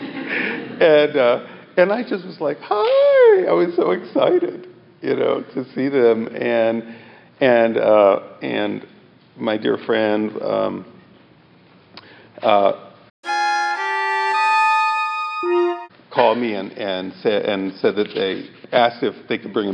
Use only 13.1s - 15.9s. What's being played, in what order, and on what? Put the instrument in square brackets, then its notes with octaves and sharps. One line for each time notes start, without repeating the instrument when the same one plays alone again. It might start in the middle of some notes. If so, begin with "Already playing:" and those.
[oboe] F4 [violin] G#5
[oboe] G4 [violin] A5
[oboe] D#6
[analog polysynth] F4 A#5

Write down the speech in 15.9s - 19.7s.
called me and, and, said, and said that they asked if they could bring a